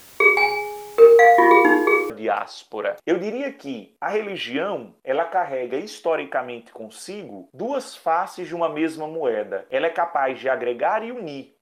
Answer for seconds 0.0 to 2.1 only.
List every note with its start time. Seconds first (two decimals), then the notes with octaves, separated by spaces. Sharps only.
0.20 G#4
0.37 G#5
0.98 A#4
1.19 F5
1.38 F4
1.51 G#4
1.65 D#4
1.87 G#4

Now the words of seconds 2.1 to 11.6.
diáspora. Eu diria que a religião, ela carrega historicamente consigo duas faces de uma mesma moeda. Ela é capaz de agregar e unir,